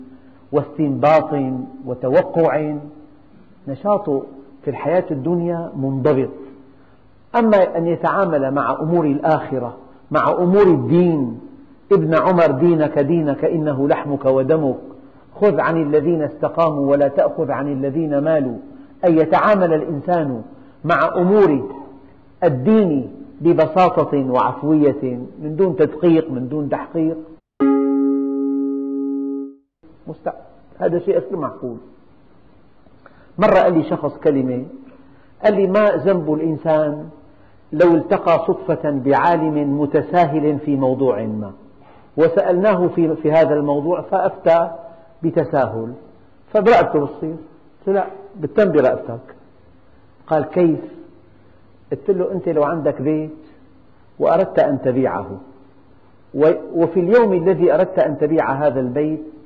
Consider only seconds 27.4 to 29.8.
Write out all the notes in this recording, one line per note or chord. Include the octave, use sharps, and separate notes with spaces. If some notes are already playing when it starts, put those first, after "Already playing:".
C#4 G#4